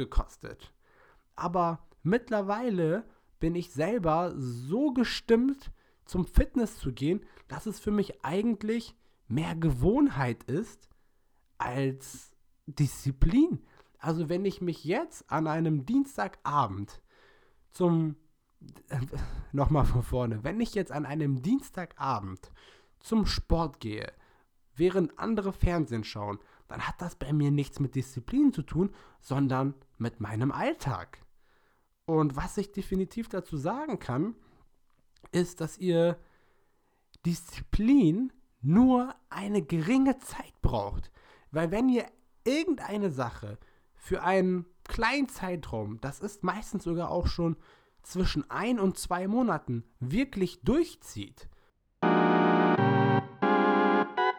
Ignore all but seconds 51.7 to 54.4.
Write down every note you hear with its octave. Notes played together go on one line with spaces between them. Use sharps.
F3 G#3 A#3 D4 D#4 F#4
A#2 C#3 G3 G4
G3 G#3 C4 D4 F4 G#4
F#4 G#4 B4 F#5 B5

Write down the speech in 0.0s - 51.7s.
gekostet. Aber mittlerweile bin ich selber so gestimmt, zum Fitness zu gehen, dass es für mich eigentlich mehr Gewohnheit ist als Disziplin. Also wenn ich mich jetzt an einem Dienstagabend zum nochmal von vorne, wenn ich jetzt an einem Dienstagabend zum Sport gehe, während andere Fernsehen schauen, dann hat das bei mir nichts mit Disziplin zu tun, sondern mit meinem Alltag. Und was ich definitiv dazu sagen kann, ist, dass ihr Disziplin nur eine geringe Zeit braucht. Weil wenn ihr irgendeine Sache für einen kleinen Zeitraum, das ist meistens sogar auch schon zwischen ein und zwei Monaten, wirklich durchzieht,